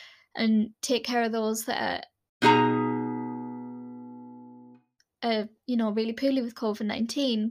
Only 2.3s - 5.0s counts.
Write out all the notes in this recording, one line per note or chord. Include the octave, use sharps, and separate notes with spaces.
B2 D#4 G#4 A#5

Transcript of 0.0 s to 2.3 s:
and take care of those that